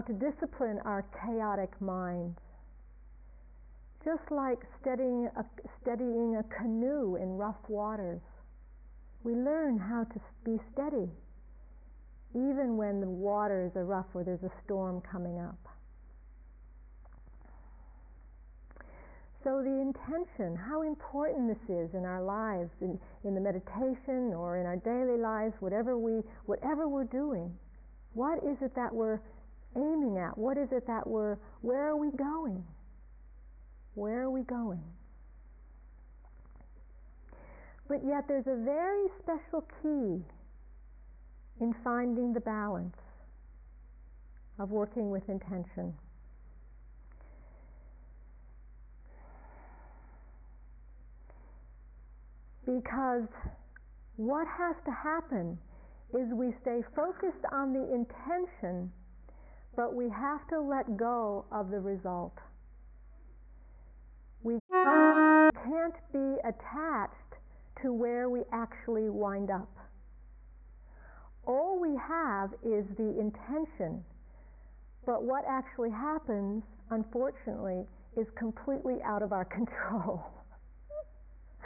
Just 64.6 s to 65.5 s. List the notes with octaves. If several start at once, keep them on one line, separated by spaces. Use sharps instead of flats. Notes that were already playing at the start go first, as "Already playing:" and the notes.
F#4
C#4
D#4
D#4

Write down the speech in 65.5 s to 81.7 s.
can't be attached to where we actually wind up. All we have is the intention, but what actually happens, unfortunately, is completely out of our control